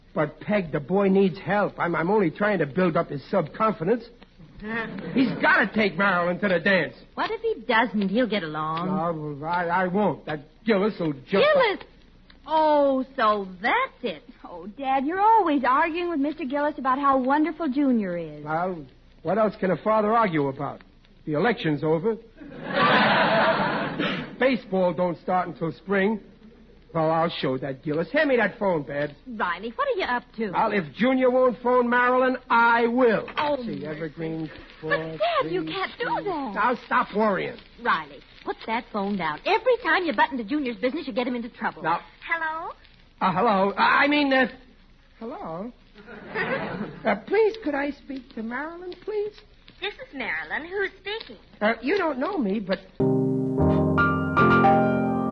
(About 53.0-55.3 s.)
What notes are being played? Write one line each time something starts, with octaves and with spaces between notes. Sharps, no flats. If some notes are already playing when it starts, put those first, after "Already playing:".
Already playing: C3 D#3 G3
F2 D#3 G3
D6 F6
C3 F3 A3 D6 F6
D6 F6
D#5 G5